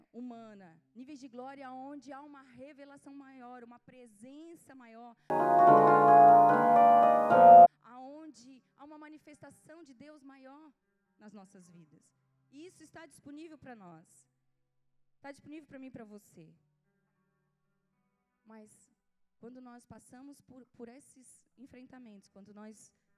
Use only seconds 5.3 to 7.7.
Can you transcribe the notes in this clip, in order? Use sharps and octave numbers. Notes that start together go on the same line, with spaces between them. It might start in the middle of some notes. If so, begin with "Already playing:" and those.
Already playing: D#3 F#3 B3 G#4 B4
F4
F#4
D3 G#3 B3 F4
F#4
F4
G#4
A#4
D#3 A#3 B4
D5
D#5
A#2 F3 B3 F5